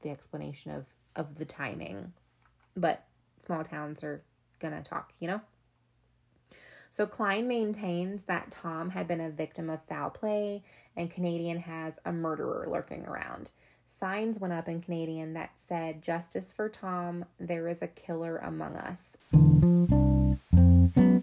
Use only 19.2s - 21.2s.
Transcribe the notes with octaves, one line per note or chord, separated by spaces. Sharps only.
E1 D3 E3
F3
C2 D4
F2 C4
F#3 G#3 B3 C#4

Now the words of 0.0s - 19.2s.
the explanation of of the timing. But small towns are gonna talk, you know. So Klein maintains that Tom had been a victim of foul play and Canadian has a murderer lurking around. Signs went up in Canadian that said, Justice for Tom, there is a killer among us.